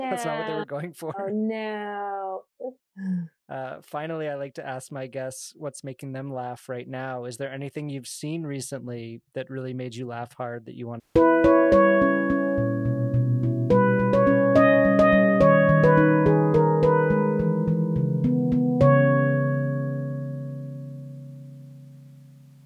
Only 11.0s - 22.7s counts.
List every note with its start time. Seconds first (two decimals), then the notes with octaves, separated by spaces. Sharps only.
11.16 E4 B4
11.44 E4 C#5
11.72 G3 C#5
12.02 C#4
12.30 C#4
12.58 A#2
12.85 B2
13.14 B2
13.43 E4
13.70 G3 B4
14.00 G3
14.13 C#5
14.27 C#4
14.56 C#4 D#5
14.85 G3
14.99 D#5
15.12 G3
15.41 D#3 C#5
15.69 D#3
15.84 B4
15.97 D#4
16.26 D#3 G#4
16.54 D#3 A#4
16.83 D#3 B4
17.10 G#3
17.40 E3
17.68 E3
17.96 C#3
18.24 B3
18.52 B3
18.81 C#3 C#5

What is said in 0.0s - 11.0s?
that's not what they were going for. Oh no. Uh, finally, I like to ask my guests what's making them laugh right now. Is there anything you've seen recently that really made you laugh hard that you want